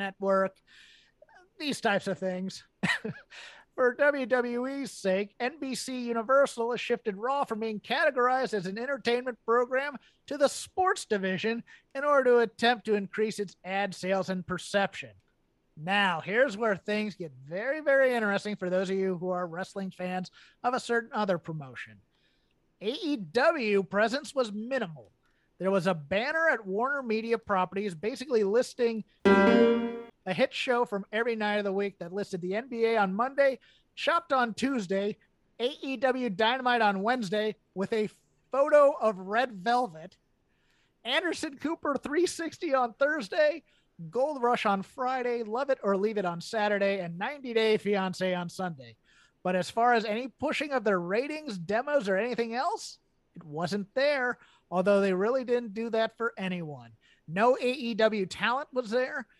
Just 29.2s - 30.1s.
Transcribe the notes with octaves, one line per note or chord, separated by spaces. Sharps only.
G3
A#3